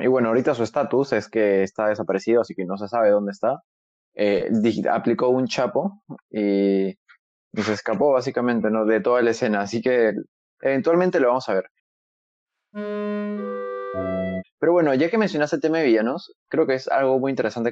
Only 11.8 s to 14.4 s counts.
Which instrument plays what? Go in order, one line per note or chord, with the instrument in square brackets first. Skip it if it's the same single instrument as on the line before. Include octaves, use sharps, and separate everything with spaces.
[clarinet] G#3 [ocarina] G#4
[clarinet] G4 [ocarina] B4
[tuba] F#2 [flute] E5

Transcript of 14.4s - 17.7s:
Pero bueno, ya que mencionaste el tema de villanos, creo que es algo muy interesante